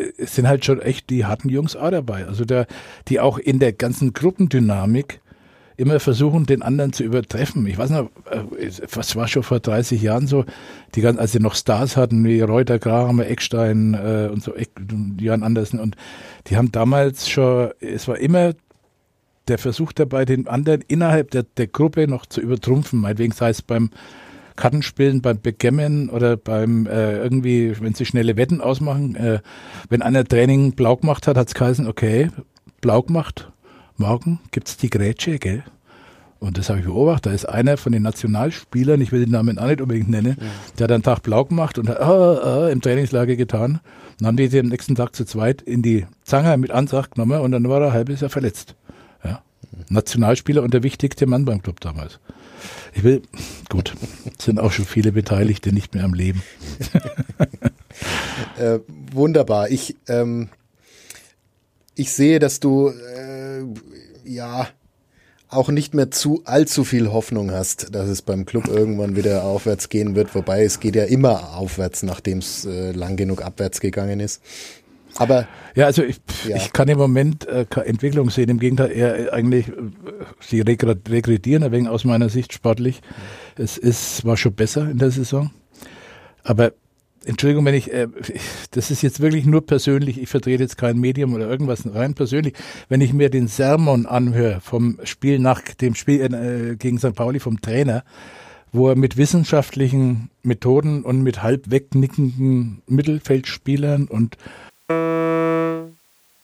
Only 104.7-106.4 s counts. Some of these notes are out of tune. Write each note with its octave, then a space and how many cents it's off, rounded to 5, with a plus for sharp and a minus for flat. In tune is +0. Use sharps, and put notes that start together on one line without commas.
E3 -15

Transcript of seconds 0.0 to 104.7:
es sind halt schon echt die harten Jungs auch dabei. Also der, die auch in der ganzen Gruppendynamik immer versuchen, den anderen zu übertreffen. Ich weiß noch, äh, was war schon vor 30 Jahren so, die ganzen, als sie noch Stars hatten, wie Reuter, Kramer, Eckstein äh, und so, Eck, Jan Andersen und die haben damals schon, es war immer der Versuch dabei, den anderen innerhalb der, der Gruppe noch zu übertrumpfen, meinetwegen sei es beim Kartenspielen, beim Backgammon oder beim äh, irgendwie, wenn sie schnelle Wetten ausmachen, äh, wenn einer Training blau gemacht hat, hat es geheißen, okay, blau gemacht, morgen gibt's die Grätsche, gell? Und das habe ich beobachtet. Da ist einer von den Nationalspielern, ich will den Namen auch nicht unbedingt nennen, ja. der hat einen Tag blau gemacht und hat ah, ah, im Trainingslager getan. Dann haben die den nächsten Tag zu zweit in die Zange mit Antrag genommen und dann war er halbes Jahr verletzt. Ja. Nationalspieler und der wichtigste Mann beim Club damals. Ich will, gut, sind auch schon viele Beteiligte nicht mehr am Leben. äh, wunderbar. Ich, ähm, ich sehe, dass du äh, ja auch nicht mehr zu allzu viel Hoffnung hast, dass es beim Club irgendwann wieder aufwärts gehen wird. Wobei es geht ja immer aufwärts, nachdem es äh, lang genug abwärts gegangen ist. Aber ja, also ich, ja. ich kann im Moment äh, keine Entwicklung sehen. Im Gegenteil, eher eigentlich äh, sie regredieren ein wenig aus meiner Sicht sportlich. Mhm. Es ist war schon besser in der Saison, aber Entschuldigung, wenn ich, äh, das ist jetzt wirklich nur persönlich, ich vertrete jetzt kein Medium oder irgendwas, rein persönlich. Wenn ich mir den Sermon anhöre vom Spiel nach dem Spiel äh, gegen St. Pauli vom Trainer, wo er mit wissenschaftlichen Methoden und mit halb wegnickenden Mittelfeldspielern und